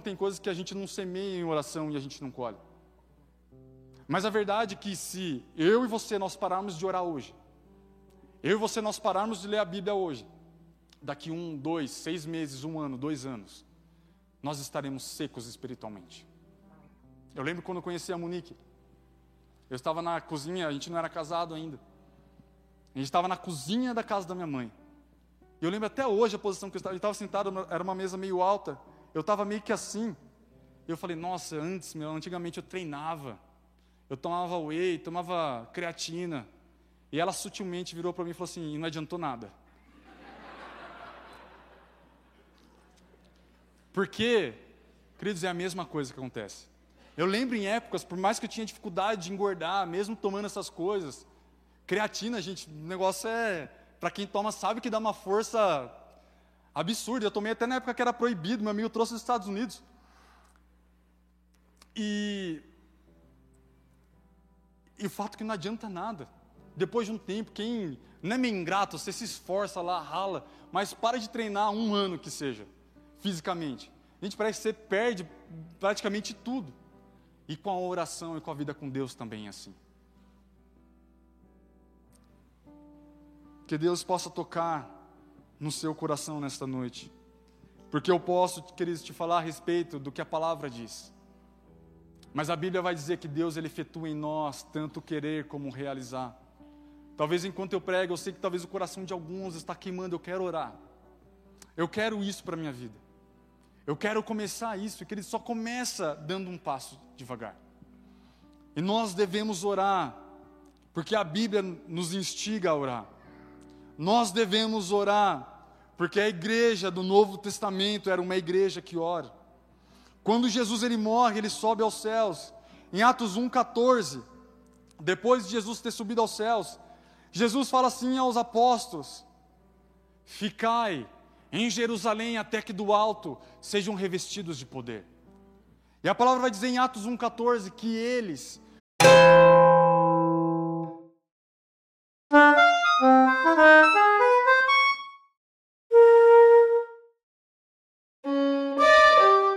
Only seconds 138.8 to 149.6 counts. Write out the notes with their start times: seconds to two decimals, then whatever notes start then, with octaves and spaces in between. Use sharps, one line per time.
139.00 E3 C5
142.33 D4
142.57 F5
142.85 D#6
143.01 C4
143.26 C5
143.45 E4
143.57 D#4
143.83 E6
143.95 G#4
144.20 B4
144.46 C5
144.68 C#6
145.92 A#4
148.25 C#4
148.79 D5 D#5 D6
149.19 G4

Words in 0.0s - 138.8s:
tem coisas que a gente não semeia em oração e a gente não colhe. Mas a verdade é que se eu e você nós pararmos de orar hoje, eu e você nós pararmos de ler a Bíblia hoje, daqui um, dois, seis meses, um ano, dois anos, nós estaremos secos espiritualmente. Eu lembro quando eu conheci a Monique. Eu estava na cozinha, a gente não era casado ainda. A gente estava na cozinha da casa da minha mãe. E eu lembro até hoje a posição que eu estava. Eu estava sentado, era uma mesa meio alta. Eu estava meio que assim. Eu falei, nossa, antes, meu, antigamente eu treinava. Eu tomava whey, tomava creatina. E ela sutilmente virou para mim e falou assim: não adiantou nada. Porque, queridos, é a mesma coisa que acontece. Eu lembro em épocas, por mais que eu tinha dificuldade de engordar, mesmo tomando essas coisas, creatina, gente, o negócio é. Para quem toma, sabe que dá uma força absurda. Eu tomei até na época que era proibido, meu amigo trouxe dos Estados Unidos. E. E o fato é que não adianta nada. Depois de um tempo, quem não é meio ingrato, você se esforça lá, rala, mas para de treinar um ano que seja, fisicamente. A gente parece que você perde praticamente tudo. E com a oração e com a vida com Deus também é assim. Que Deus possa tocar no seu coração nesta noite. Porque eu posso, queridos, te falar a respeito do que a palavra diz. Mas a Bíblia vai dizer que Deus ele efetua em nós tanto querer como realizar. Talvez enquanto eu prego, eu sei que talvez o coração de alguns está queimando, eu quero orar. Eu quero isso para a minha vida. Eu quero começar isso, que ele só começa dando um passo devagar. E nós devemos orar, porque a Bíblia nos instiga a orar. Nós devemos orar, porque a igreja do Novo Testamento era uma igreja que ora. Quando Jesus ele morre, ele sobe aos céus. Em Atos 1:14, depois de Jesus ter subido aos céus, Jesus fala assim aos apóstolos: Ficai em Jerusalém até que do alto sejam revestidos de poder. E a palavra vai dizer em Atos 1,14 que eles,